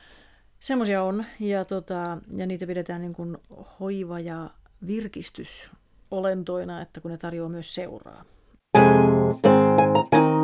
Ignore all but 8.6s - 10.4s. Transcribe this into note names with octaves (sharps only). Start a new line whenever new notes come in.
F2 C3 G#3 G#5
G#2 D#3 G#3 C4
G#5
A#5
D#3 C4 D#4 G#5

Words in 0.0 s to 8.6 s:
Semmoisia on, ja, tota, ja niitä pidetään niin kuin hoiva- ja virkistys olentoina, että kun ne tarjoaa myös seuraa